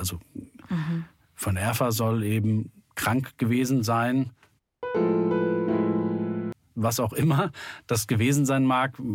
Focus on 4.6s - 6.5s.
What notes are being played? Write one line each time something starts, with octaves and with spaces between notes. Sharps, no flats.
B4
A2 F3 G#3 A4
B4
A2 F3 G#3 E4